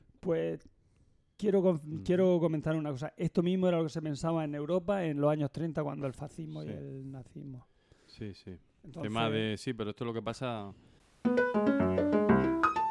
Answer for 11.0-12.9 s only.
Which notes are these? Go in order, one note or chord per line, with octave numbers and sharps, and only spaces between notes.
B3
B4
G#3
C#4
F#2
D4
G#3
C2
E4
D#6
A5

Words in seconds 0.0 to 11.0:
Pues quiero, con- quiero comentar una cosa. Esto mismo era lo que se pensaba en Europa en los años 30 cuando el fascismo y Sí. el nazismo. Sí, sí. Entonces, Tema de, sí, pero esto es lo que pasa,